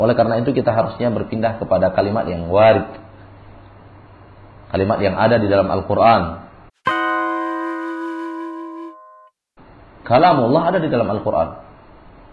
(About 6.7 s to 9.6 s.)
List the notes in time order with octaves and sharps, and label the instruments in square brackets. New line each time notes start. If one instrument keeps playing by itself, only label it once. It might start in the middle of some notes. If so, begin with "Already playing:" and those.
[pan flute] E4 [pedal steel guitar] C5 D#5 F#5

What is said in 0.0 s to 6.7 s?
Oleh karena itu kita harusnya berpindah kepada kalimat yang warid. Kalimat yang ada di dalam Al-Quran.